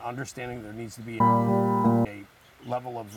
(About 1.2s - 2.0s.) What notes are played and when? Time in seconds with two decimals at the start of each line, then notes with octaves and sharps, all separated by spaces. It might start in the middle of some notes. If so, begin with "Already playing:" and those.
Already playing: A#2 G3 B5
1.48 G3
1.84 A#2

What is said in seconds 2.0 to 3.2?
a level of